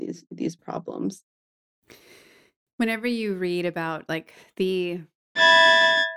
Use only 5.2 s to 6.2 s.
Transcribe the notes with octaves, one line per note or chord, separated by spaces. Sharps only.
E5 B5 G#6 A6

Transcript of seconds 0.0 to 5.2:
these these problems. Whenever you read about like the